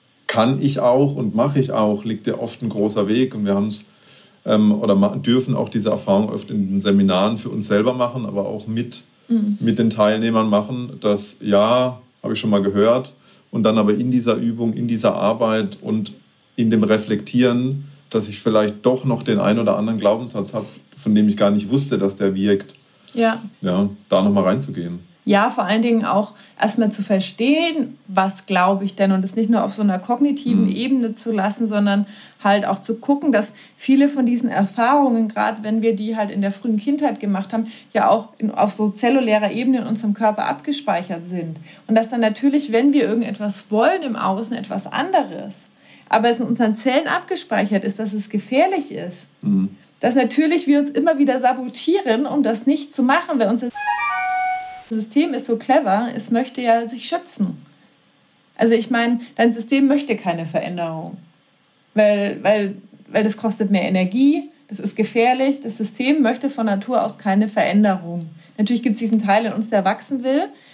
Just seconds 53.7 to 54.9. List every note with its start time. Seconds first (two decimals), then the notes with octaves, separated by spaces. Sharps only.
53.76 G#5
53.87 A#5
53.99 D6
54.10 F#5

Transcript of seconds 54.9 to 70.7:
System ist so clever, es möchte ja sich schützen. Also ich meine, dein System möchte keine Veränderung, weil, weil, weil das kostet mehr Energie, das ist gefährlich, das System möchte von Natur aus keine Veränderung. Natürlich gibt es diesen Teil in uns, der wachsen will,